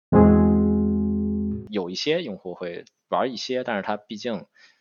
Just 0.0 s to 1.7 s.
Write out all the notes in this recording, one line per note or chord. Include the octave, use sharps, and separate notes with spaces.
E2 G#3 C4 F#4 G#4